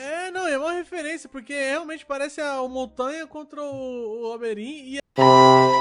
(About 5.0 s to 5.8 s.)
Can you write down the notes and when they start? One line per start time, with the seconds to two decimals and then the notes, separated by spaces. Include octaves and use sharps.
5.18 C3 B5